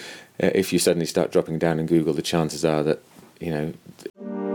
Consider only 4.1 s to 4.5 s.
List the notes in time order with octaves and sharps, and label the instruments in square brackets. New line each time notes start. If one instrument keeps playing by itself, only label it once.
[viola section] G3 A#3 D4